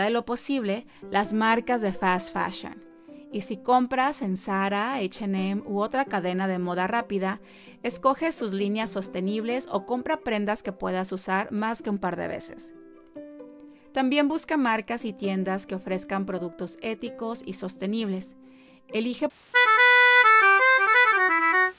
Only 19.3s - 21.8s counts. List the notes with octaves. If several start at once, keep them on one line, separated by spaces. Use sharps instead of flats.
B4
A4
B4
A4
G4
C5
G4
A4
B4
A4
G4
F#4
E4
E4
F#4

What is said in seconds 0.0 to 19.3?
de lo posible las marcas de fast fashion. Y si compras en Zara, HM u otra cadena de moda rápida, escoge sus líneas sostenibles o compra prendas que puedas usar más que un par de veces. También busca marcas y tiendas que ofrezcan productos éticos y sostenibles. Elige